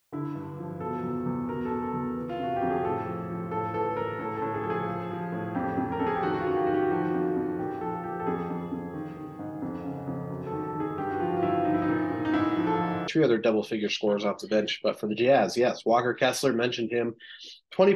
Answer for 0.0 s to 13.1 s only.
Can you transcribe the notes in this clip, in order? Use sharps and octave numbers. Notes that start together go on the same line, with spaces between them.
D3 E4
G2
F3
B2 A4
E2
E2
B2 A#4
A4
B2
A4
E2
E3
F4
C3 F#4
G4
F2
G#4
A2 A4
F3
F3
A2 A4
E3 A4
A2 A#4
A2 A4
A2 A4
G#4
F3 A4
G#4
F3
F3
A2
F2 G4
F2
A#4
F2 A4
G#4
G4
D#3 F#4
F#4
F4
F#2
G4
D#3 F#4
G4
F3 F#4
F2
F2
A#2 G4
F3 A4
F3 G4
A4
F2 G#4
F2
F2
D#3
D#3
G#2
F2
C#3
F2
F#2
A4
D#3
A4
D#3
G#4
G2 G4
F#4
F3 F4
F4
G2 E4
F3 D#4
E4
D#4
A#2
A#2
D#4
G#2 E4
F3
A4
F3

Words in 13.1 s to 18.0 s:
three other double figure scores off the bench. But for the Jazz, yes, Walker Kessler mentioned him 20